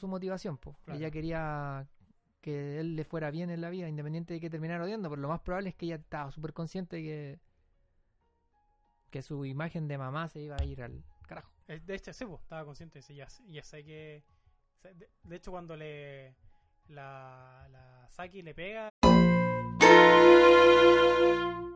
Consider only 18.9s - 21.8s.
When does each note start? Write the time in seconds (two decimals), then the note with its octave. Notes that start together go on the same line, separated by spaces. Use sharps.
19.03 A#1 C5 B5
19.81 D#4 F4 A4 B4 A#5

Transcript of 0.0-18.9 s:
su motivación. Claro. Ella quería que él le fuera bien en la vida, independiente de que terminara odiando, pero lo más probable es que ella estaba súper consciente de que, que su imagen de mamá se iba a ir al carajo. Eh, De hecho, sí, estaba consciente, sí, ya, ya sé que... de hecho, cuando le... La, la Saki le pega